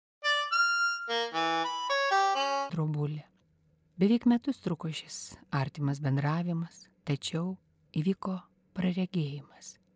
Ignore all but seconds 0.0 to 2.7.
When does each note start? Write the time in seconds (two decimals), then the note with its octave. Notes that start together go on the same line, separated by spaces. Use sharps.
0.24 D5
0.52 F6
1.09 A#3
1.34 E3
1.65 B5
1.89 C#5
2.11 G4
2.35 C#4